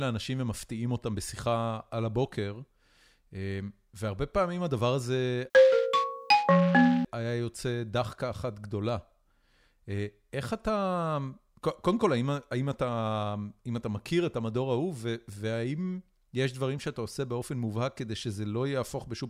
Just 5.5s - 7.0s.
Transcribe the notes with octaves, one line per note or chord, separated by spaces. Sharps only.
C5
A#4
C#6
G#5
F3
B3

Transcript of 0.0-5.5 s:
לאנשים ומפתיעים אותם בשיחה על הבוקר, והרבה פעמים הדבר הזה